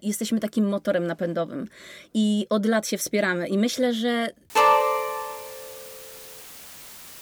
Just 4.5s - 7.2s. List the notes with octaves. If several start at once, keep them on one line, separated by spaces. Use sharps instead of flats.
A4 C5 D5 A#5